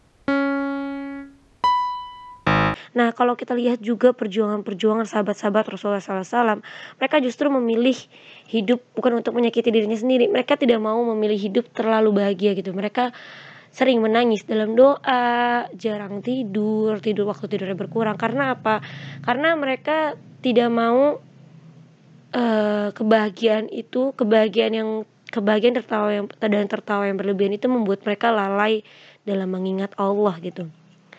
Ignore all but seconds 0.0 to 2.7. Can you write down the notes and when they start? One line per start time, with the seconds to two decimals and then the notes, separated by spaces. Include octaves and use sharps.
0.28 C#4
1.64 B5
2.47 G#1